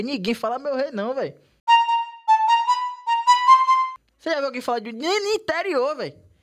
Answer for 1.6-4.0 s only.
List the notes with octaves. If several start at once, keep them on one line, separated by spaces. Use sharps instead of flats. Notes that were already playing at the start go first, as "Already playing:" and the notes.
A#5
A#5
A5
A#5
B5
A#5
B5
C6
C6